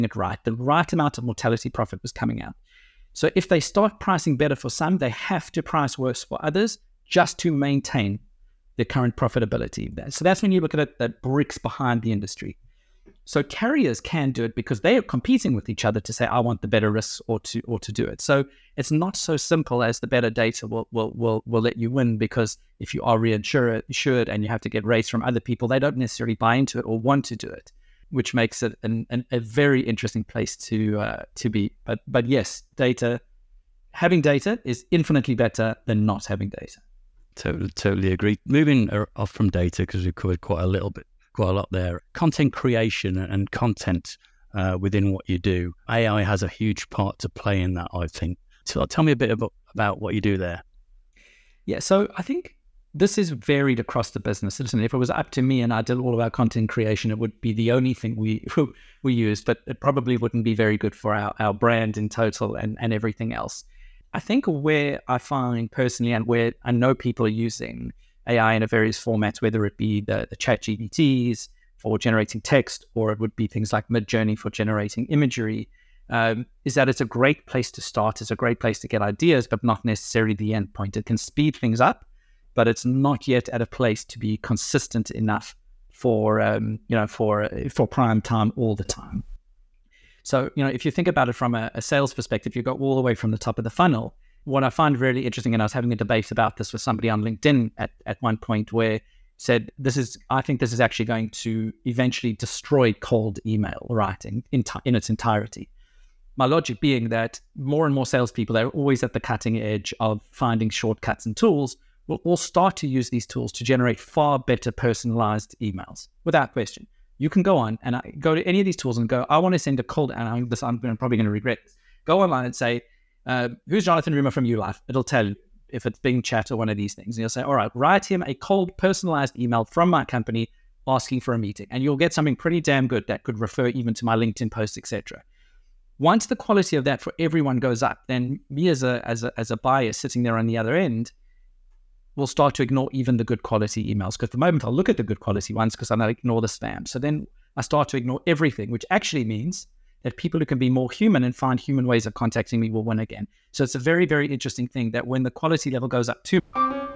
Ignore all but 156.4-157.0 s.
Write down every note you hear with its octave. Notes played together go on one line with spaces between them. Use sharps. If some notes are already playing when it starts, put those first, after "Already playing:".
C4 D6
C#4